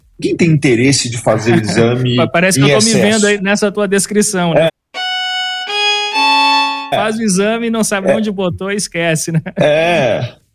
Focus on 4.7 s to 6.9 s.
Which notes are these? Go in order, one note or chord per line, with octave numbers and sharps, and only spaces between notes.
F#5
G#4 G#5
C#4 A5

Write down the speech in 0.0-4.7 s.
Quem tem interesse de fazer exame? Parece que eu estou me vendo aí nessa tua descrição, né?